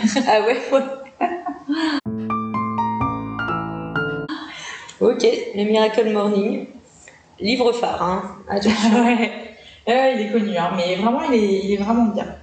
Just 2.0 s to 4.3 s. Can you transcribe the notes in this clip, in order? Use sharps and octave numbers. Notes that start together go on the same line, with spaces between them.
A2
D6
A2 C6
A#5
A1 D6
F6
E3 E6
D3 F6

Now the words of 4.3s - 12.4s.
ok, le Miracle Morning. Livre phare, hein. ouais. il est connu, hein, mais vraiment, il est, il est vraiment bien.